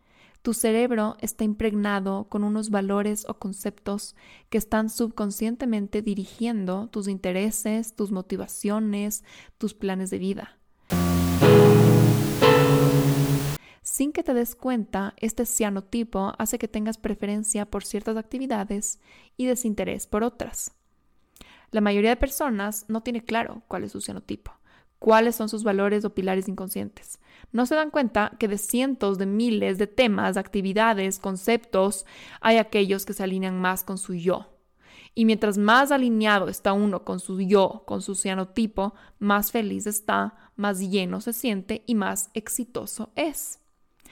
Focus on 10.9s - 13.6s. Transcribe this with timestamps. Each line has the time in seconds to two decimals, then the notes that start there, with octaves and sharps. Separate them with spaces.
10.92 F2
11.41 A#2 D3 E3 G#3 G#4 B4
12.41 D2 C#3 A4 B4 A5 C6